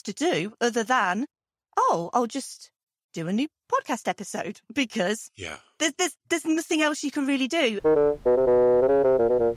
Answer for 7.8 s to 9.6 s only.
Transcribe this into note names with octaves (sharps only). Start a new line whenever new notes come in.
D#3
D3
B2
C3
B2
C3
C#3
C3
A#2
B2
A#2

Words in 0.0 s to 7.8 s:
to do other than, oh, I'll just do a new podcast episode because Yeah. there's, there's, there's nothing else you can really do.